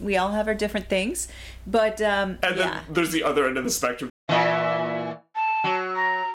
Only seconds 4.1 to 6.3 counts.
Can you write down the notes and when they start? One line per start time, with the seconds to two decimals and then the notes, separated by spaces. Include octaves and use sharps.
4.29 A#2 E3 E5
5.36 A5
5.64 F#3
5.96 A#5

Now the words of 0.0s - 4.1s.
We all have our different things, but um, And yeah. then there's the other end of the spectrum.